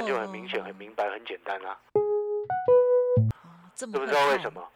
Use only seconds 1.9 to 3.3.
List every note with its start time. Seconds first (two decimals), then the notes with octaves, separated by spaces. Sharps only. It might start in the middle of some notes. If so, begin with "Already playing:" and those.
1.96 G#4
2.50 F#5
2.68 B4
3.17 A2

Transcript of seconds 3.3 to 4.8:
哦，这么知不知道为什么？